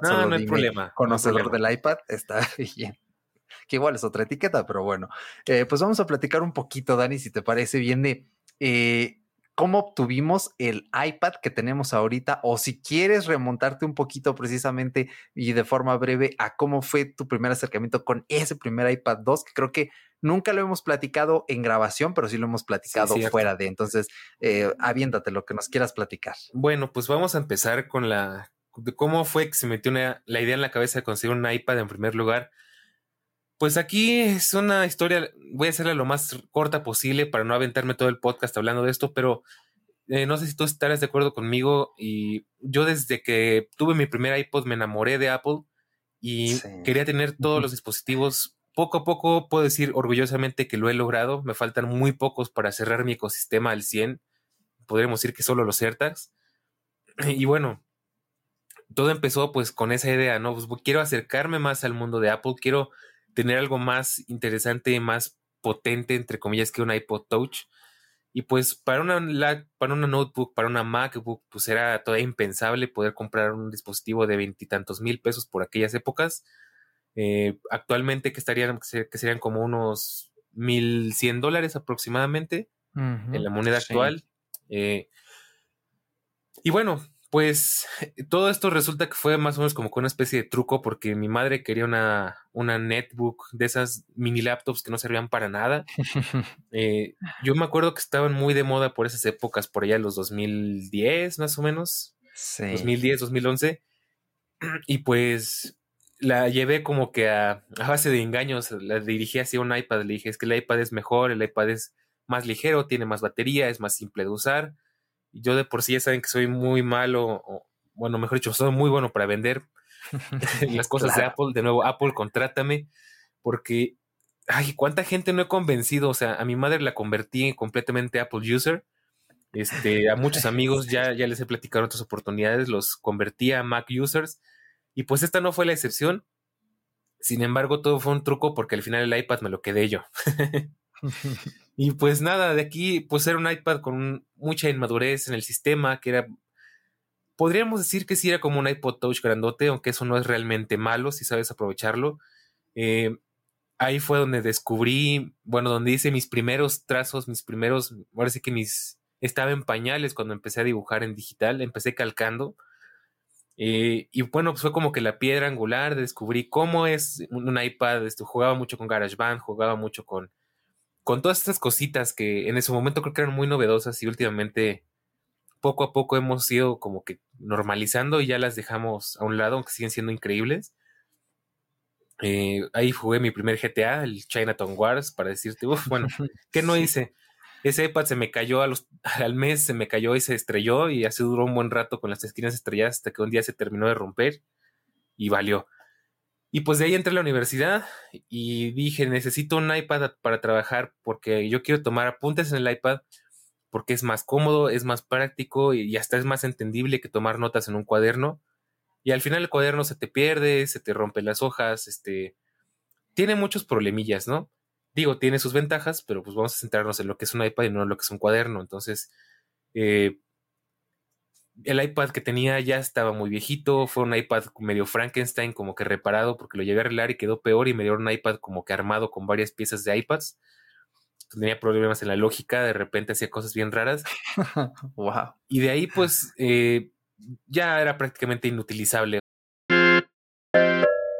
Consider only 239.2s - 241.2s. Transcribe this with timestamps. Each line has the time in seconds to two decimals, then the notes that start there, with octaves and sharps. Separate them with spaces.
239.70 F3 C4 F4 G#4 C5
240.54 F3 C4 G4 C5 D#5
240.83 B4 D5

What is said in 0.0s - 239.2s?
no, solo no hay dime problema. conocedor del iPad, está bien. Que igual es otra etiqueta, pero bueno. Eh, pues vamos a platicar un poquito, Dani, si te parece bien de... Eh, cómo obtuvimos el iPad que tenemos ahorita o si quieres remontarte un poquito precisamente y de forma breve a cómo fue tu primer acercamiento con ese primer iPad 2 que creo que nunca lo hemos platicado en grabación, pero sí lo hemos platicado Sí, fuera de. Entonces, eh, aviéntate lo que nos quieras platicar. Bueno, pues vamos a empezar con la de cómo fue que se metió una- la idea en la cabeza de conseguir un iPad en primer lugar. Pues aquí es una historia, voy a hacerla lo más corta posible para no aventarme todo el podcast hablando de esto, pero eh, no sé si tú estarás de acuerdo conmigo y yo desde que tuve mi primer iPod me enamoré de Apple y Sí. quería tener todos los dispositivos. Poco a poco puedo decir orgullosamente que lo he logrado. Me faltan muy pocos para cerrar mi ecosistema al 100. Podríamos decir que solo los AirTags. Y bueno, todo empezó pues con esa idea, ¿no? Pues quiero acercarme más al mundo de Apple, quiero tener algo más interesante, más potente, entre comillas, que un iPod Touch. Y pues para una, para una notebook, para una MacBook, pues era todavía impensable poder comprar un dispositivo de veintitantos mil pesos por aquellas épocas. Eh, actualmente que estarían, que ser- que serían como unos mil cien dólares aproximadamente en la moneda Sí. actual. Eh, y bueno, pues todo esto resulta que fue más o menos como que una especie de truco porque mi madre quería una, una netbook de esas mini laptops que no servían para nada. Eh, yo me acuerdo que estaban muy de moda por esas épocas, por allá en los 2010 más o menos, Sí. 2010, 2011. Y pues la llevé como que a, a base de engaños, la dirigí hacia un iPad, le dije, es que el iPad es mejor, el iPad es más ligero, tiene más batería, es más simple de usar. Yo de por sí ya saben que soy muy malo, o, bueno, mejor dicho, soy muy bueno para vender las cosas de. Apple. De nuevo, Apple, contrátame, porque, ay, cuánta gente no he convencido. O sea, a mi madre la convertí completamente Apple user. Este, a muchos amigos ya, ya les he platicado en otras oportunidades, los convertí a Mac users. Y pues esta no fue la excepción. Sin embargo, todo fue un truco porque al final el iPad me lo quedé yo. Y pues nada, de aquí, pues era un iPad con mucha inmadurez en el sistema, que era, podríamos decir que sí era como un iPod Touch grandote, aunque eso no es realmente malo si sabes aprovecharlo. Eh, ahí fue donde descubrí, bueno, donde hice mis primeros trazos, mis primeros, ahora sí que mis, estaba en pañales cuando empecé a dibujar en digital, empecé calcando. Eh, y bueno, pues fue como que la piedra angular, descubrí cómo es un, un iPad, esto, jugaba mucho con GarageBand, jugaba mucho con, con todas estas cositas que en ese momento creo que eran muy novedosas y últimamente poco a poco hemos ido como que normalizando y ya las dejamos a un lado, aunque siguen siendo increíbles. Eh, ahí jugué mi primer GTA, el Chinatown Wars, para decirte, uf, bueno, ¿qué no hice? Ese iPad se me cayó a los, al mes, se me cayó y se estrelló y así duró un buen rato con las esquinas estrelladas hasta que un día se terminó de romper y valió. Y pues de ahí entré a la universidad y dije, necesito un iPad para trabajar porque yo quiero tomar apuntes en el iPad porque es más cómodo, es más práctico y hasta es más entendible que tomar notas en un cuaderno. Y al final el cuaderno se te pierde, se te rompen las hojas, este... Tiene muchos problemillas, ¿no? Digo, tiene sus ventajas, pero pues vamos a centrarnos en lo que es un iPad y no en lo que es un cuaderno. Entonces, eh, el iPad que tenía ya estaba muy viejito, fue un iPad medio Frankenstein, como que reparado, porque lo llegué a arreglar y quedó peor y me dieron un iPad como que armado con varias piezas de iPads. Tenía problemas en la lógica, de repente hacía cosas bien raras. wow. Y de ahí, pues, eh, ya era prácticamente inutilizable.